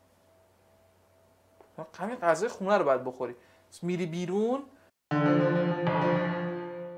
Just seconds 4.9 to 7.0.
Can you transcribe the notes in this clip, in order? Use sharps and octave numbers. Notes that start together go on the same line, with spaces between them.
D3
F3
F3
F3
F3
G1
F3
F3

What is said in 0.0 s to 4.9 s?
همین غذای خونه رو باید بخوری. میری بیرون